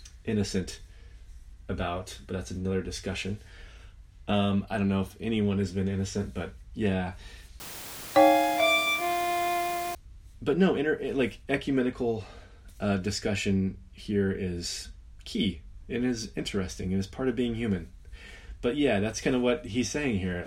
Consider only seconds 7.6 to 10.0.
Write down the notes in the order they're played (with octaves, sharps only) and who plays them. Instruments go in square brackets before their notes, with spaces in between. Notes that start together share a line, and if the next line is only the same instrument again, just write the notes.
[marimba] D#4 C#5 G5 [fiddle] F5 G#5
[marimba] E5 [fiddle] D6
[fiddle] F4